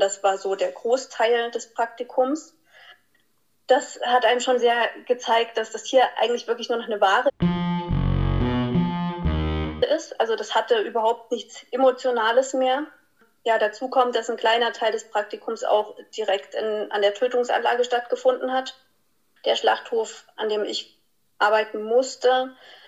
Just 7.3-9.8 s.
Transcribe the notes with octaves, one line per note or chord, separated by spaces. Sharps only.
F3
F#1
B2
F3
D#2